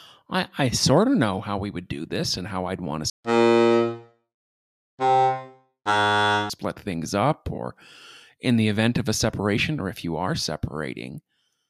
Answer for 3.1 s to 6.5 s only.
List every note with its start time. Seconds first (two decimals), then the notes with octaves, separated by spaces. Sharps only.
3.27 A#2
5.01 C3
5.87 G#2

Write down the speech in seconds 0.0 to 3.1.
I, I sort of know how we would do this and how I'd want to